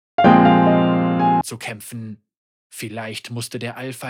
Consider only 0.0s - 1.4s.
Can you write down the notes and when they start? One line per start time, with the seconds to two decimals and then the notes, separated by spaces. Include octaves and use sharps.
0.18 F5
0.24 A#2 F3 G#3 C4 G5
0.45 F5
0.67 D#5
1.20 G#5